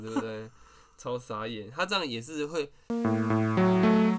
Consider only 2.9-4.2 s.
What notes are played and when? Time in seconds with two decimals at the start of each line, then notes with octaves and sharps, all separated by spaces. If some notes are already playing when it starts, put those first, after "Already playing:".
Already playing: A#3
3.04 A2
3.30 A2
3.57 F#3
3.83 A3